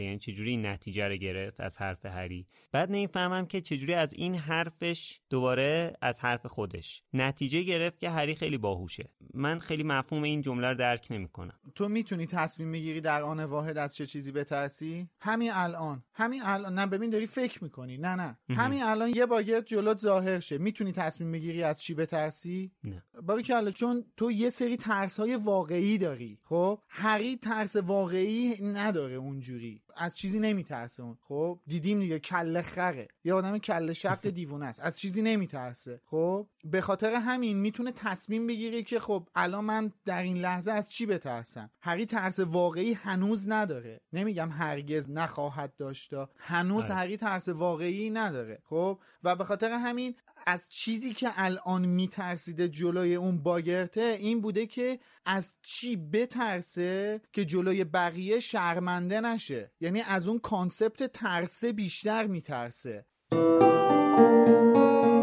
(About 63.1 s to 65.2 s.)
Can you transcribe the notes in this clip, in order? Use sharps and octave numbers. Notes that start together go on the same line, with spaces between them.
E3
G4
D4
A#3
A#3
C#4
A#3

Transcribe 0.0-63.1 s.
یعنی چجوری این نتیجه رو گرفت از حرف هری؟ بعد نمی‌فهمم که چجوری از این حرفش دوباره از حرف خودش نتیجه گرفت که هری خیلی باهوشه. من خیلی مفهوم این جمله رو درک نمی‌کنم. تو می‌تونی تصمیم می‌گیری در آن واحد از چه چیزی بترسی؟ همین الان. همین الان. نه ببین داری فکر می‌کنی. نه نه. همین الان یه باگت جلوت ظاهر شه. می‌تونی تصمیم بگیری از چی بترسی؟ نه. باریکلا چون تو یه سری ترس های واقعی داری خب؟ هری ترس واقعی نداره اونجوری. از چیزی نمیترسه خب؟ دیدیم دیگه کله خره. یه آدم کله شق دیوونه است. از چیزی نمیترسه. خب؟ به خاطر همین می‌تونه تصمیم بگیره که خب الان من در این لحظه از چی بترسم؟ هری ترس واقعی هنوز نداره. نمیگم هرگز نخواهد داشتا هنوز هری ترس واقعی نداره. خب؟ و به خاطر همین از چیزی که الان میترسیده جلوی اون باگرته این بوده که از چی بترسه که جلوی بقیه شرمنده نشه. یعنی از اون کانسپت ترسه بیشتر میترسه.